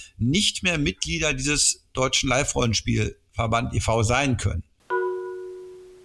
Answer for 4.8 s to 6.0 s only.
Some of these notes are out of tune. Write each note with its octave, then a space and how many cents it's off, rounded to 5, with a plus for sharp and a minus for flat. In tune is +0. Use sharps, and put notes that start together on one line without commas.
F#4 -10 A#4 -5 B5 +0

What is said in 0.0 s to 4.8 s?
nicht mehr Mitglieder dieses deutschen Live-Rollenspiel Verband e.V. sein können.